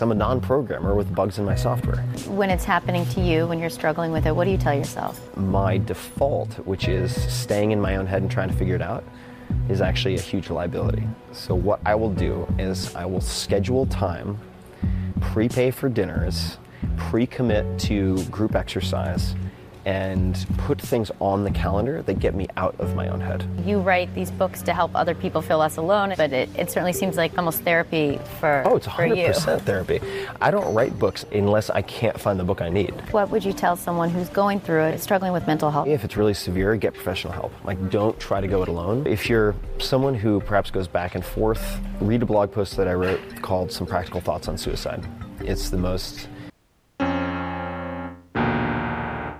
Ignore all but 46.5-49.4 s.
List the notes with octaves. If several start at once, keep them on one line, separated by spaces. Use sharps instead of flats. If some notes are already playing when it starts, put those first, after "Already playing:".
F2 C4 C#4
A#1 D#2 B2 D3